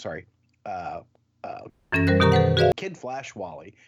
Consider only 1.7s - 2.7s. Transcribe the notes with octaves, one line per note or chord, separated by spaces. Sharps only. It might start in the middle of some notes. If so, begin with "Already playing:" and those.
F#2 E3 C#4 A4 A#6
G3 A#4 C5 F#6
B2 D#3 G4 A#4 A#5 C#6
A4 B4 C5 F#5
F#4 G#4 B4 D5 E5 F5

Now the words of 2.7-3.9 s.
Kid Flash Wally